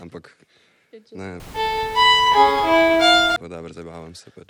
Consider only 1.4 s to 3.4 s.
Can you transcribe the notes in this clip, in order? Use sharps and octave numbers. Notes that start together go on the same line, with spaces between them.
A4
B5
C#4 G#4
E4
F5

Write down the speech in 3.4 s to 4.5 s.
pa dobro, zabavam se. Pač,